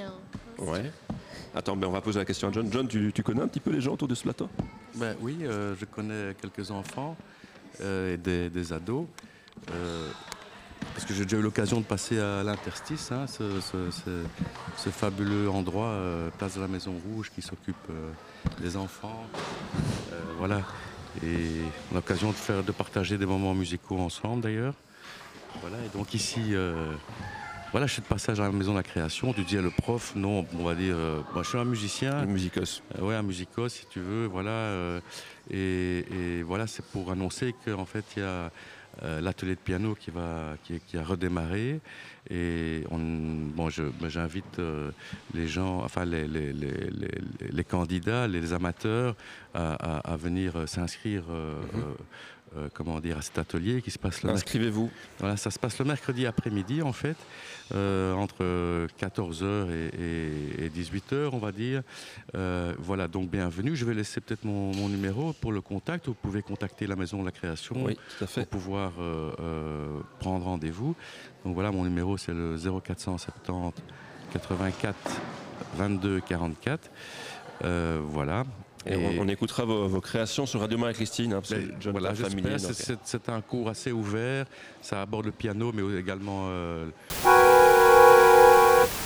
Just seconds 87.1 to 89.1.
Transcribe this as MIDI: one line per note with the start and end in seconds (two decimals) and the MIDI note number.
87.25 88.83 66
87.25 88.83 70
87.25 88.83 71
87.25 88.83 79
87.25 88.83 80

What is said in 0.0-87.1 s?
hein. Ouais. Attends, ben, on va poser la question à John. John, tu, tu connais un petit peu les gens autour de ce plateau? Ben oui, euh, je connais quelques enfants euh, et des, des ados. Parce que j'ai déjà eu l'occasion de passer à l'interstice, hein, ce, ce- ce- ce fabuleux endroit, euh, place de la Maison Rouge, qui s'occupe euh, des enfants. Euh, voilà. Et on a l'occasion de, faire, de partager des moments musicaux ensemble d'ailleurs. Voilà, et donc ici, voilà, je suis de passage à la maison de la création. Tu dis à le prof, non, on va dire, moi, je suis un musicien. Un musicos. oui, un musicos, si tu veux, voilà. et, et voilà, c'est pour annoncer qu'en fait, il y a euh, l'atelier de piano qui, va, qui, qui a redémarré. Et on, bon, ben, j'invite euh, les gens, enfin les, les, les, les, candidats, les amateurs à, à- à venir euh, s'inscrire. euh, euh, euh, comment dire, à cet atelier qui se passe le Inscrivez-vous. Voilà, ça se passe le mercredi après-midi en fait, euh, entre 14h et, et- et 18h on va dire. Euh, voilà, donc bienvenue. Je vais laisser peut-être mon, mon numéro pour le contact. Vous pouvez contacter la Maison de la Création Oui, tout à fait. pour pouvoir prendre rendez-vous. Donc voilà, mon numéro c'est le 0470 84 22 44. Euh, voilà. Et, on, on écoutera vos, vos créations sur Radio Marie-Christine, hein, voilà, C'est- un cours assez ouvert. Ça aborde le piano, mais également euh,